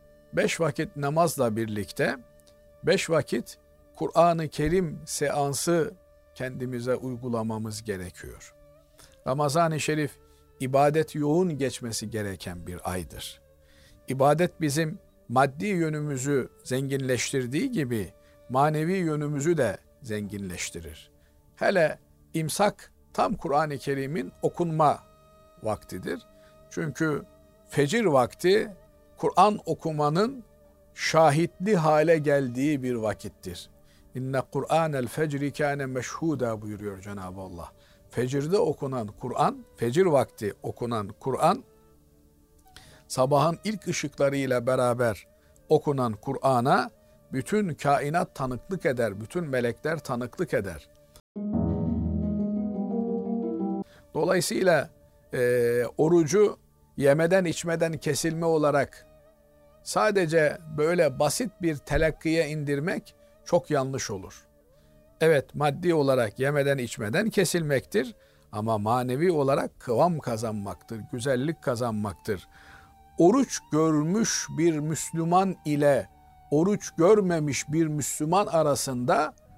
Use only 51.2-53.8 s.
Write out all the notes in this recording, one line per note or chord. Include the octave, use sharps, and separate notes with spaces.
G#3
E2
E2
E2
G#3
G#3
G#3
B3
G3
A#3
G3
A#3
E4
G3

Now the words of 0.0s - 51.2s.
beş vakit namazla birlikte beş vakit Kur'an-ı Kerim seansı kendimize uygulamamız gerekiyor. Ramazan-ı Şerif ibadet yoğun geçmesi gereken bir aydır. İbadet bizim maddi yönümüzü zenginleştirdiği gibi manevi yönümüzü de zenginleştirir. Hele imsak tam Kur'an-ı Kerim'in okunma vaktidir. Çünkü fecir vakti Kur'an okumanın şahitli hale geldiği bir vakittir. İnne Kur'anel fecri kâne meşhuda buyuruyor Cenab-ı Allah. Fecirde okunan Kur'an, fecir vakti okunan Kur'an, sabahın ilk ışıklarıyla beraber okunan Kur'an'a bütün kainat tanıklık eder, bütün melekler tanıklık eder.